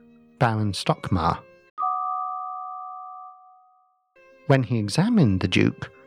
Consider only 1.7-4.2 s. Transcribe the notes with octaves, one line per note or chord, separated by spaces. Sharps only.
F#5 D6 D#6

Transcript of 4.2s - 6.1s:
When he examined the Duke,